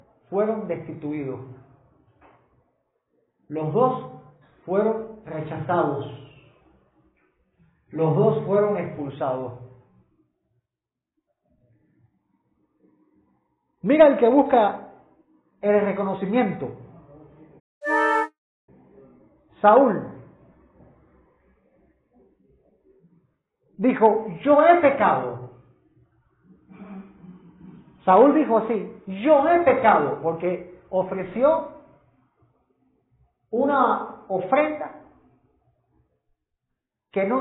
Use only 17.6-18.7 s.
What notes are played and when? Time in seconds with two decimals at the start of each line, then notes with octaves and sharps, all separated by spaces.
17.83 D5
17.86 D#4
17.89 A4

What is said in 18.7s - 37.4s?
Saúl dijo, yo he pecado. Saúl dijo así, yo he pecado porque ofreció una ofrenda que no